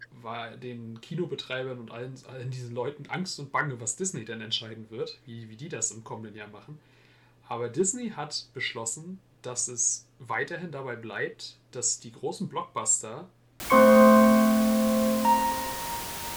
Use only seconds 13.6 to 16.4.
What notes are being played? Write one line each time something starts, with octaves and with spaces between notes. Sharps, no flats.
A3 C4 C5 C6 C#6 C#7
A#5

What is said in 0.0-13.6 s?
war den Kinobetreibern und allen, allen diesen Leuten Angst und Bange, was Disney denn entscheiden wird, wie, wie die das im kommenden Jahr machen. Aber Disney hat beschlossen, dass es weiterhin dabei bleibt, dass die großen Blockbuster